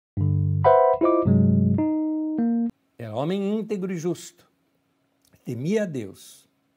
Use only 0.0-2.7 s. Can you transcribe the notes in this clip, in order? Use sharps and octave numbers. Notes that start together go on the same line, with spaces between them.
G2 D3
B4 C5 E5 F#5 B5
E4 F4 C5 D#5 D6
G2 C3 F#3 G#3
D#4
A#3